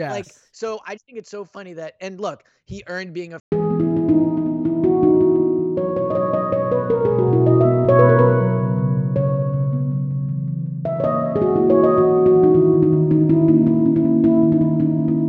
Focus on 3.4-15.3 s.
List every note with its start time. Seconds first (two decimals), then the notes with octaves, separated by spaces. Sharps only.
3.52 E3 G#4
3.70 B3
3.80 E4
3.90 B3
3.97 E4
4.08 B3 D#4
4.28 B3
4.37 D#4
4.46 B3
4.64 E3 E4
4.84 B3 F#4
5.03 E3 D#4
5.21 B3 E4
5.35 B3 E4
5.59 E3
5.77 F#3 C#5
5.96 B2 C#5
6.10 D#5
6.15 F#3 C#5
6.33 F#3 D#5
6.52 B2 C#5
6.72 B3 B4
6.90 B2 A#4
7.05 B2 G#4
7.19 F#4
7.27 B2
7.33 E4
7.46 B2 D#5
7.61 B3 E5
7.85 B2 C#5
7.99 B3 B4
8.09 A#4
8.19 F#3 B4
8.41 F#3
8.60 C#3
8.78 C#3
8.97 C#3
9.16 C#3 C#5
9.35 C#3
9.54 C#3
9.73 B3
9.91 F#3
10.11 C#3
10.29 E3
10.48 E3
10.66 E3
10.85 E3 E5
11.00 C#5
11.04 A#3 D#5
11.23 E3
11.36 G#4
11.42 E3 F#4
11.56 A#3 E4
11.70 C#5
11.79 E3 D#5
11.98 E3 F#4
12.17 C#4
12.26 F#4
12.35 E3
12.43 D#4
12.54 D#3 E4
12.73 D#3
12.83 D#4
12.93 D#3
13.11 D#3 D#4
13.29 C#4 E4
13.48 A#3 D#4
13.67 D#3 E4
13.86 C#4
13.96 E4
14.05 A#3
14.24 A#3 E4
14.42 D#3
14.52 D#4
14.61 D#3 E4
14.80 C#4 D#4
14.99 A#3
15.08 E4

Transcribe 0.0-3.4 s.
Like, so I just think it's so funny that, and look, he earned being a